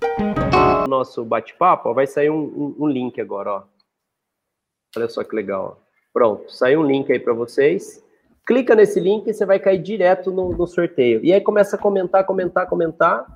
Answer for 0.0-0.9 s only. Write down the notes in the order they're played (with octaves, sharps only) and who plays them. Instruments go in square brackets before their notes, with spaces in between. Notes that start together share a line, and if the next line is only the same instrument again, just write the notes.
[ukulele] A#4 G5
[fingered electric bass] G#3
[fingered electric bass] F1 B1 C#3 [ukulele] D#4 C#5
[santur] G#3 D4 E5 [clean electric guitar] F#4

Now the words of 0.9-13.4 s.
nosso bate-papo, vai sair um, um, um, link agora, ó. Olha só que legal, ó. Pronto, saiu um link aí para vocês clica nesse link e você vai cair direto no, no, sorteio. E aí começa a comentar, comentar, comentar,